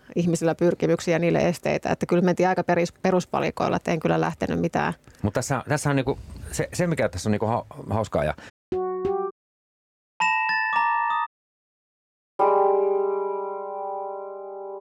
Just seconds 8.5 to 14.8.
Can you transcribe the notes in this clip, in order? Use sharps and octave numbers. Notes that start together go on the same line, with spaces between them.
F#4
G4
A5 B5 A#6 E7
A6
A#5 D6
D#6
G3 G#3 G4